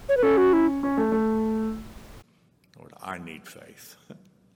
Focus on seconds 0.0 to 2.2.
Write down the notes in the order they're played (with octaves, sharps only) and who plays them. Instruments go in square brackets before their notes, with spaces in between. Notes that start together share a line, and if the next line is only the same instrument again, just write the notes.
[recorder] C#5
B4
[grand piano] C#4 [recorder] A4
[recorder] F#4
E4
[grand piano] C#4
A3
A3